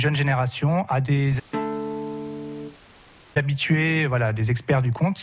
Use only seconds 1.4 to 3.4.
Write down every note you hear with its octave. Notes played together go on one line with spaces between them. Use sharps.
D3 A3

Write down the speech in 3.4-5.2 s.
habitués, voilà, des experts du conte,